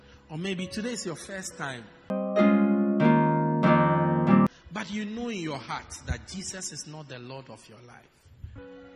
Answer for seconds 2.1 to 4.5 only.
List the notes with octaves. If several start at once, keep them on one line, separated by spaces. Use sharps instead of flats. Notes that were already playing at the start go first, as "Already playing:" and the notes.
Already playing: G3 C4 G4 C5 D#5
G#3 C#4 F4 G#4 D#5
D#3 A#3 F4
F2 D#3 A#3 F4
A#2 G3 C4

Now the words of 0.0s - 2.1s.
or maybe today is your first time,